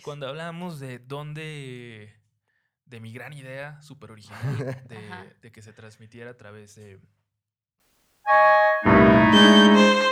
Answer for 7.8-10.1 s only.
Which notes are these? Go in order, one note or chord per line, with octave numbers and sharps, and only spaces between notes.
D#5 G#5 C#6
C2 G2 A#2 A3 D#4 E4
G#3 D4 G6
C5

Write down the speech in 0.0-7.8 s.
Cuando hablábamos de dónde. de mi gran idea súper original de que se transmitiera a través de,